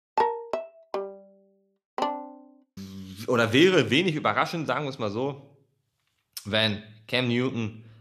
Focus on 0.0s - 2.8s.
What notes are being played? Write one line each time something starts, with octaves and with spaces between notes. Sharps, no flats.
A#4 A5
E5
G3
C4 D4